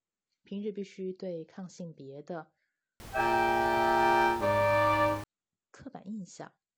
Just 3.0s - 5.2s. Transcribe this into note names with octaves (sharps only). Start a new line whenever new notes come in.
A#2 G#4 D5 E5 G5
G#2 D5